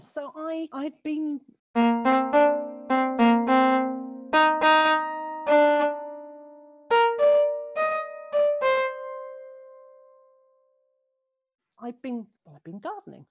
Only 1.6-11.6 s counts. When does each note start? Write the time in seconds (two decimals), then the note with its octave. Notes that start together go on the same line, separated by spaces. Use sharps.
1.76 A#3
2.05 C4
2.33 D4
2.90 C4
3.19 A#3
3.48 C4
4.34 D#4
4.62 D#4
5.48 D4
6.91 A#4
7.20 D5
7.77 D#5
8.34 D5
8.63 C5